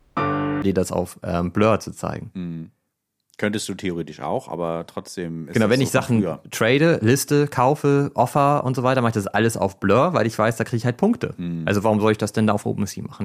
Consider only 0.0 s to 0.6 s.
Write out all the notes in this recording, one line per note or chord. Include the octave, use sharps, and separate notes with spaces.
G1 G2 D3 D6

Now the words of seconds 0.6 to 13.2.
dir das auf ähm, Blur zu zeigen. Mhm. Könntest du theoretisch auch, aber trotzdem ist Genau, wenn so ich Sachen früher. trade, liste, kaufe, offer und so weiter, mache ich das alles auf Blur, weil ich weiß, da kriege ich halt Punkte. Mhm. Also warum soll ich das denn da auf OpenSea machen?